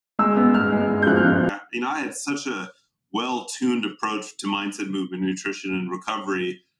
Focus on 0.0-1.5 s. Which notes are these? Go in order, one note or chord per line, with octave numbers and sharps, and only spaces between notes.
G#3 E6
B3
G#3 F6
G#3
G#3
G6
F3 F#6
F6
F3 F#6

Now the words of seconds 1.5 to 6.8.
I, you know, I had such a well tuned approach to mindset, movement, nutrition, and recovery